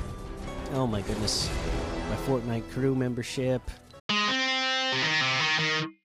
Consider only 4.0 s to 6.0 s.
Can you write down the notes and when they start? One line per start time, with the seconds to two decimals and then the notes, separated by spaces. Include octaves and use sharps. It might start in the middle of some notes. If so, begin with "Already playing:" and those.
4.10 G#3
4.28 C4
4.92 C3
5.02 D#3
5.21 C3
5.40 D#3
5.59 D#3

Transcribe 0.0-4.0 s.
Oh my goodness. My Fortnite crew membership